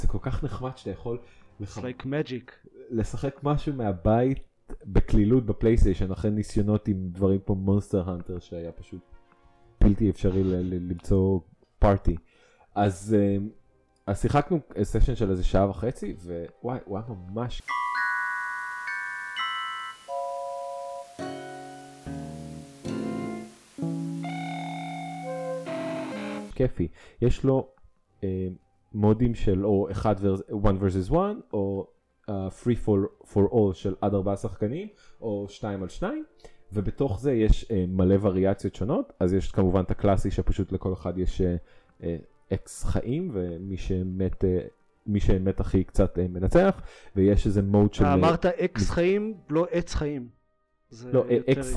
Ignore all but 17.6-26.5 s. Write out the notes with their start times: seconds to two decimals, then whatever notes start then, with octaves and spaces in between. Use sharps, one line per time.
17.68 B5 C#6 D6 B6 C7
17.95 F#6 G#6 A#6
18.87 G6 A6 C#7
19.36 C6 E6 B6 C7 F#7
20.08 C#5 F5 B5
21.19 C#3 E4 F#4 D#5 F#5
22.06 D#2 C#3
22.85 A1 A2 D3 E3 F3 A3 C4 F4
23.78 E3 C#4
24.24 F5 F#5
25.24 C5
25.67 C4 D#4 F4 E5
26.12 G#3 D4 C5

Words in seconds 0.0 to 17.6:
זה כל כך נחמד שאתה יכול It's like magic. לשחק משהו מהבית בקלילות בפלייסטיישן אחרי ניסיונות עם דברים כמו מונסטר הנטר שהיה פשוט בלתי אפשרי למצוא פארטי. אז, אה, אז שיחקנו סשן של איזה שעה וחצי ווואי הוא היה ממש